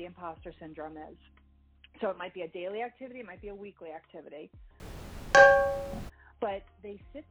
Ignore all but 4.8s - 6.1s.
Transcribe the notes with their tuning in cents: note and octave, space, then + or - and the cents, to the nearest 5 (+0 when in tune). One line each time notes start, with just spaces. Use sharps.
C#5 +0 G5 +20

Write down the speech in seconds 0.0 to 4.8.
the imposter syndrome is so it might be a daily activity, it might be a weekly activity.